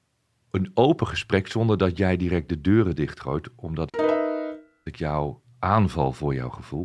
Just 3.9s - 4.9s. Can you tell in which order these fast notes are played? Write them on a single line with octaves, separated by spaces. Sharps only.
A#4 D#4 B4 E5